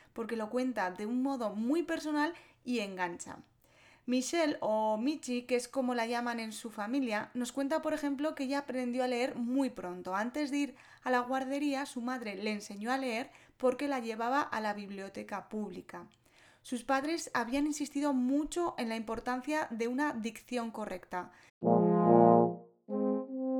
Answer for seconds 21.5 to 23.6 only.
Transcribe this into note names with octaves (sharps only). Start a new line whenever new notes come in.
A#2 F3 G#3
A#2
G#3 C4
C4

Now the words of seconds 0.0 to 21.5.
porque lo cuenta de un modo muy personal y engancha. Michelle o Michi, que es como la llaman en su familia, nos cuenta, por ejemplo, que ella aprendió a leer muy pronto. Antes de ir a la guardería, su madre le enseñó a leer porque la llevaba a la biblioteca pública. Sus padres habían insistido mucho en la importancia de una dicción correcta,